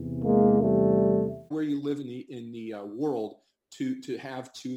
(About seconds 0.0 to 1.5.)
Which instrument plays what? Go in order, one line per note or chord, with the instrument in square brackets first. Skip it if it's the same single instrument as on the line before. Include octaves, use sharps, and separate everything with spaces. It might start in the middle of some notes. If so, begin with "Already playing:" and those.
Already playing: [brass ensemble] E2 C3 E3
G#3 A#3
G3 A3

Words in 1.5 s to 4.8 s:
where you live in the in the uh, world, to to have two.